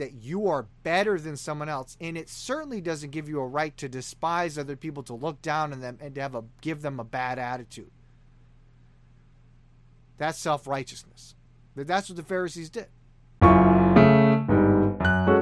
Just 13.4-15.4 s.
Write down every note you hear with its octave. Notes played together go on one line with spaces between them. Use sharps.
F#1 F#2 E4 F4 C#6
C#3 A3
G1 G#2 G3
F#2 F#6
G#3 C#4 F#4 A4